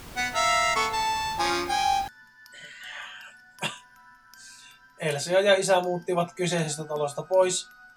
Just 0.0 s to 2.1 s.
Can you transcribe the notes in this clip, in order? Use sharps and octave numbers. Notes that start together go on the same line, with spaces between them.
B3 F#5
E5 F5 A#5
B3 A4 C#6
A5
F3 C#4 G#5
G5 G#5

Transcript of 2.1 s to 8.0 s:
Elsea ja isä muuttivat kyseisestä talosta pois,